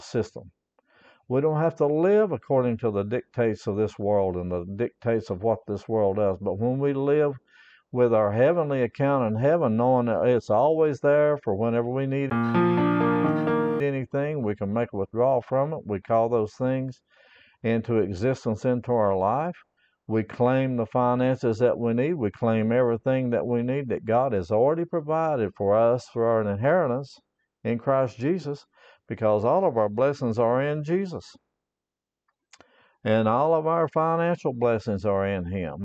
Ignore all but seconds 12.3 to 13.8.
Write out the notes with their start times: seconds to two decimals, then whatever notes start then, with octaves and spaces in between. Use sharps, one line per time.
12.31 A#2
12.54 F3
12.77 D4
13.00 A#3
13.24 D#3
13.47 A#3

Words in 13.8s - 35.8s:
anything, we can make a withdrawal from it. We call those things into existence into our life. We claim the finances that we need. We claim everything that we need that God has already provided for us for our inheritance in Christ Jesus because all of our blessings are in Jesus. And all of our financial blessings are in Him.